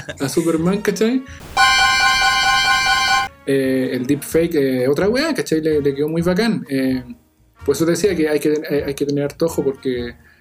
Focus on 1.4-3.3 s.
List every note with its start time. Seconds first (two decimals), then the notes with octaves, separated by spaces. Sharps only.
1.57 G5 C6 F#6